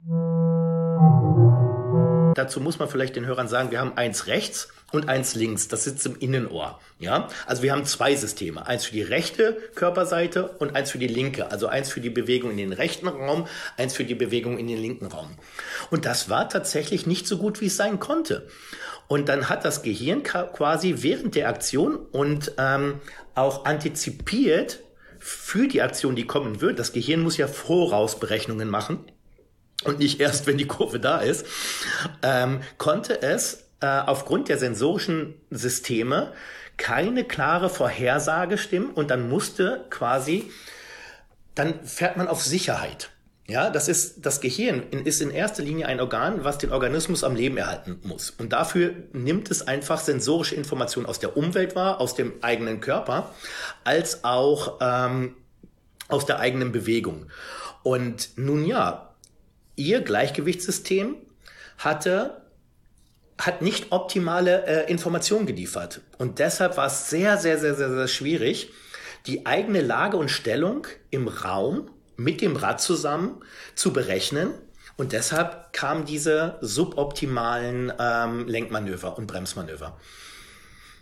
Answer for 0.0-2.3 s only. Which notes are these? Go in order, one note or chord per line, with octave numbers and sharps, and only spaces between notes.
E3
D#3
B2
G#2
A#2
B2
E3